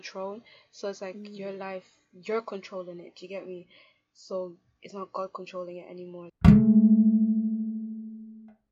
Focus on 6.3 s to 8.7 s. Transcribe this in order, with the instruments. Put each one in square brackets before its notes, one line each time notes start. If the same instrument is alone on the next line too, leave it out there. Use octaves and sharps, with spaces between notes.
[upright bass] G#3 A3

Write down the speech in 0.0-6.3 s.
throne. So it's like mm. your life, you're controlling it. Do you get me? So it's not God controlling it anymore.